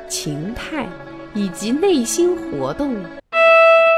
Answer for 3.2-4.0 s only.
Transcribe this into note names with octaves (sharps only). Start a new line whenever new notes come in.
E5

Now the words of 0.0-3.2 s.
情态以及内心活动